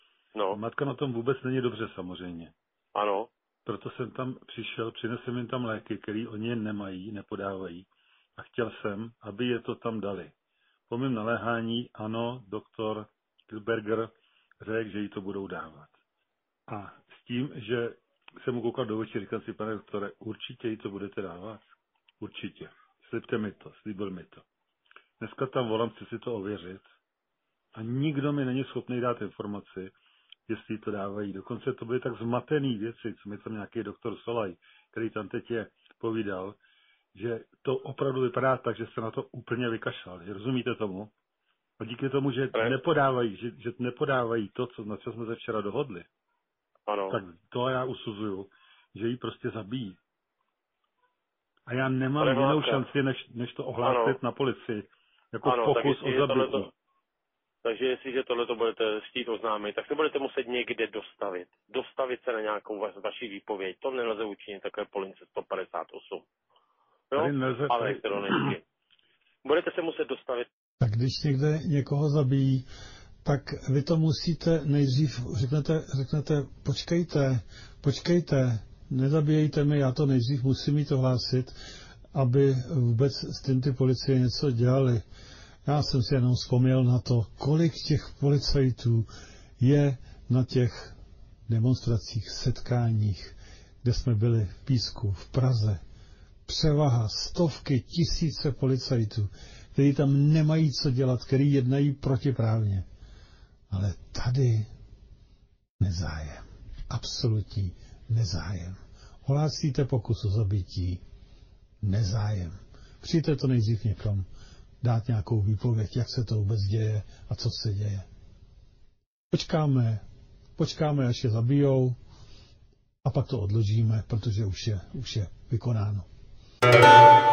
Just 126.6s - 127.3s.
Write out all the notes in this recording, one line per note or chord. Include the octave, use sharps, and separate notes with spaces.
B2
A#2
D4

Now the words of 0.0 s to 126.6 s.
No. Matka na tom vůbec není dobře samozřejmě. Ano. Proto jsem tam přišel, přinesl jim tam léky, které oni nemají, nepodávají. A chtěl jsem, aby je to tam dali. Po mém naléhání, ano, doktor Kilberger řekl, že jí to budou dávat. A s tím, že jsem mu koukal do očí, říkal si, pane doktore, určitě jí to budete dávat? Určitě. Slibte mi to, slíbil mi to. Dneska tam volám, chci si to ověřit. A nikdo mi není schopný dát informaci, jestli to dávají. Dokonce to byly tak zmatený věci, co mi tam nějaký doktor Solaj, který tam teď je, povídal, že to opravdu vypadá tak, že se na to úplně vykašlal. Rozumíte tomu? A díky tomu, že nepodávají, že, že nepodávají to, co, na co jsme se včera dohodli, ano. tak to já usuzuju, že ji prostě zabijí. A já nemám Ale jinou šanci, než, než to ohlásit Ano. na policii. Jako Ano, tak pokus o zabití. tohleto- Takže jestliže tohle to budete chtít oznámit, tak se budete muset někde dostavit. Dostavit se na nějakou va- vaši výpověď. To nelze učinit takové po lince 158. Jo? Tady nelze- Ale tady- elektronicky. Budete se muset dostavit. Tak když někde někoho zabijí, tak vy to musíte nejdřív, řeknete, řeknete počkejte, počkejte, nezabíjejte mi, já to nejdřív musím mít ohlásit, aby vůbec s tím ty policie něco dělali. Já jsem si jenom vzpomněl na to, kolik těch policajtů je na těch demonstracích, setkáních, kde jsme byli v Písku, v Praze. Převaha, stovky, tisíce policajtů, kteří tam nemají co dělat, kteří jednají protiprávně. Ale tady nezájem. Absolutní nezájem. Hlásíte pokus o zabití. Nezájem. Přijďte to nejdřív někam dát nějakou výpověď, jak se to vůbec děje a co se děje. Počkáme, počkáme, až je zabijou a pak to odložíme, protože už je, už je vykonáno.